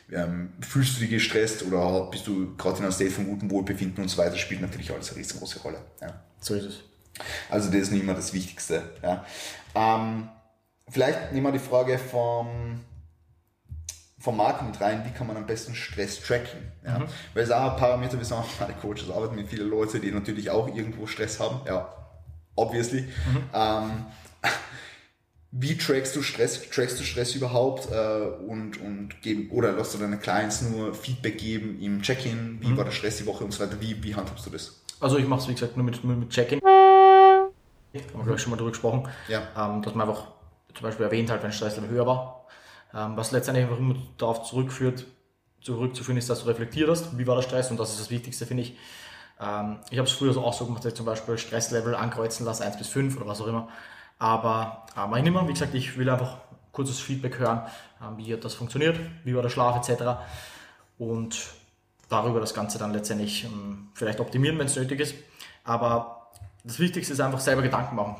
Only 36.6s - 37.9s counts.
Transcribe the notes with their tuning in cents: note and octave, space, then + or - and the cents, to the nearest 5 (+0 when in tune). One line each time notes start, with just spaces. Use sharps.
G4 -40